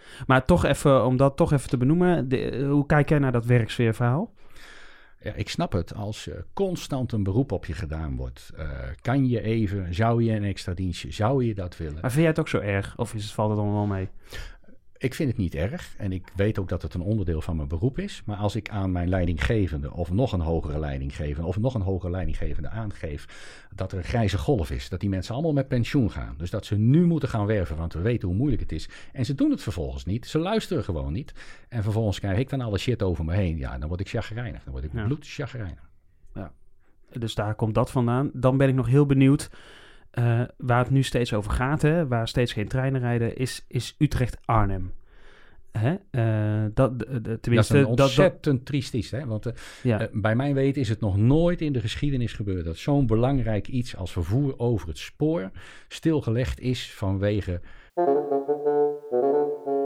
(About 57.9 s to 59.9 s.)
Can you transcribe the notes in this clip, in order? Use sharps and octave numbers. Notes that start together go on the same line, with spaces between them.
F3
C#3
D3
C#3
D3
D3
B2
C#3
D3
C#3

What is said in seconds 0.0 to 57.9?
Maar toch even, om dat toch even te benoemen. de- hoe kijk jij naar dat werksfeerverhaal? Ja, ik snap het. Als eh, constant een beroep op je gedaan wordt, eh, kan je even, zou je een extra dienstje, zou je dat willen? Maar vind jij het ook zo erg? Of is het, valt het allemaal wel mee? Ik vind het niet erg en ik weet ook dat het een onderdeel van mijn beroep is. Maar als ik aan mijn leidinggevende of nog een hogere leidinggevende of nog een hogere leidinggevende aangeef dat er een grijze golf is, dat die mensen allemaal met pensioen gaan. Dus dat ze nu moeten gaan werven, want we weten hoe moeilijk het is. En ze doen het vervolgens niet. Ze luisteren gewoon niet. En vervolgens krijg ik dan alle shit over me heen. Ja, dan word ik chagrijnig. Dan word ik Ja. bloedchagrijnig. Dus daar komt dat vandaan. Dan ben ik nog heel benieuwd. Eh, waar het nu steeds over gaat, hè, waar steeds geen treinen rijden, is, is Utrecht-Arnhem. Hè? eh, dat, de- de- Dat is tenminste, een dat, dat, ontzettend triest. Hè? Want eh, ja. bij mijn weten is het nog nooit in de geschiedenis gebeurd... dat zo'n belangrijk iets als vervoer over het spoor... stilgelegd is vanwege